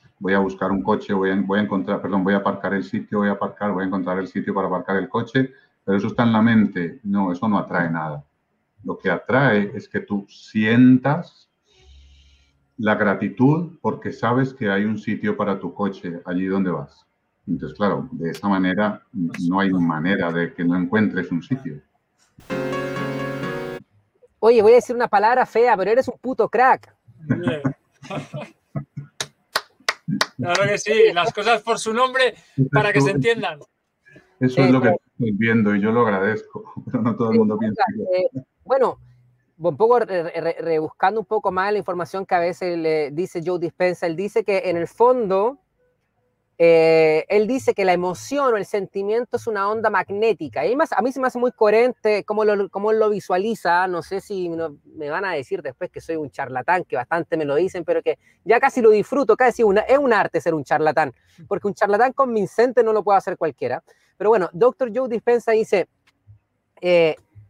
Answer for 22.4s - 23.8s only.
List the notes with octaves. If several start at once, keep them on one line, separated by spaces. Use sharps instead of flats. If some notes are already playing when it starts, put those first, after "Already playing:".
C#3 F#3 A3 C4 C5
C#5
C#3 F#3 A3 C4 C#5
C#5
D#3 F#3 B3 C#5